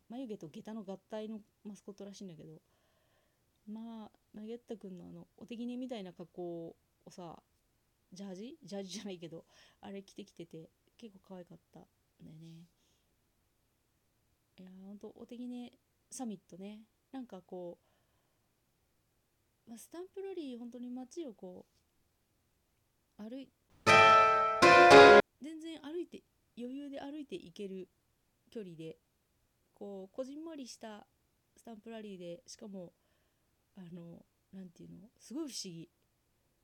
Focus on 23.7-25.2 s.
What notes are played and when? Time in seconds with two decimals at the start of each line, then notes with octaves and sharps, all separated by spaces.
23.87 A4 D#5 E5 G5
24.62 F4 B4 C5 D5
24.90 G#3 C#4 F#4 G#4 B4 F5